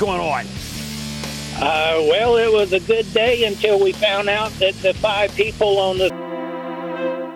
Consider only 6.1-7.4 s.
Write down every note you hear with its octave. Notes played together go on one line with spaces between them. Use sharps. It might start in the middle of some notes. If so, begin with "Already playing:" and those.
Already playing: F3 C4 E4
C5